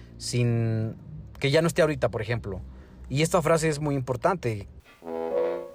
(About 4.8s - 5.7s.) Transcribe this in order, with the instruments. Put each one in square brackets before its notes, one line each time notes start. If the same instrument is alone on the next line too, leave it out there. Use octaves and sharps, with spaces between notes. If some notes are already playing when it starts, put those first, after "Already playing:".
[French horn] E2
[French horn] F2 [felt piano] B4 C#5